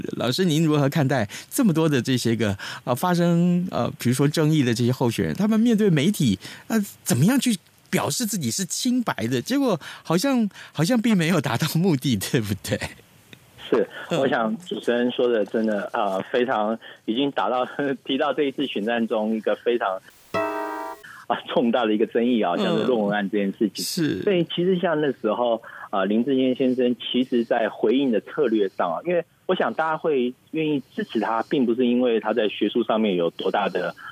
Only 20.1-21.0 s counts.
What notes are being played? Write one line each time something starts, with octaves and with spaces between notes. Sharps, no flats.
D#4 E4 G4 G#4 A#4 E5